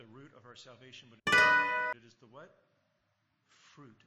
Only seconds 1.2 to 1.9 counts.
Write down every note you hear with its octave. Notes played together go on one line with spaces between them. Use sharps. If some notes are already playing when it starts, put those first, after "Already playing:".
D5
B4
D#5